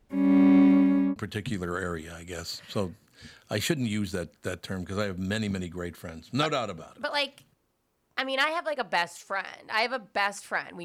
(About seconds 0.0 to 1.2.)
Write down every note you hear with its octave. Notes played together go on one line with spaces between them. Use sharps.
G3 C#4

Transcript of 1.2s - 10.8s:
particular area, I guess. So I shouldn't use that, that term because I have many, many great friends. No doubt about it. But like, I mean, I have like a best friend. I have a best friend. We